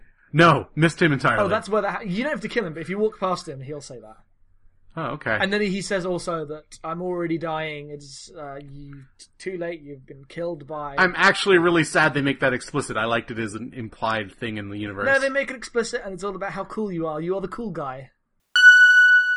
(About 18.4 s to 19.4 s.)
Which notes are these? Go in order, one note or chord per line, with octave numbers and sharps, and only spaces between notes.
F#6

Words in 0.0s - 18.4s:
No, missed him entirely. Oh, that's where that. Ha- you don't have to kill him, but if you walk past him, he'll say that. Oh, okay. And then he says also that I'm already dying. It's uh, you too late. You've been killed by. I'm actually really sad they make that explicit. I liked it as an implied thing in the universe. No, they make it explicit, and it's all about how cool you are. You are the cool guy.